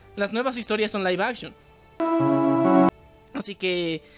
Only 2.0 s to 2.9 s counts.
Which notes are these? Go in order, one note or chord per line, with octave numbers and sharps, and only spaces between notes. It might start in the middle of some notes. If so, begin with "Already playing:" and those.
Already playing: E4
C#3
F#3 C#4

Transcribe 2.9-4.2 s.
Así que